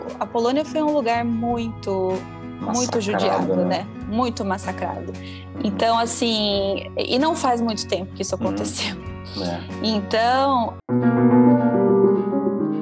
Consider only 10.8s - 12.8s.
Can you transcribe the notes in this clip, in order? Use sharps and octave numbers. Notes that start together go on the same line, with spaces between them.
B2
A#3
B2
B2
D4
A#3
G3
G3
G#3
G#3
C#4
G#3
D#3